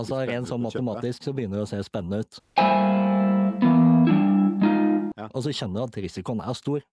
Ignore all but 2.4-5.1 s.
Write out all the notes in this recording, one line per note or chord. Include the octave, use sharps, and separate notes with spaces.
G3 A3 A#3 E4 C5 G#5
E3 A#3 B3
G3 D4 E4
G#3 D#4 F4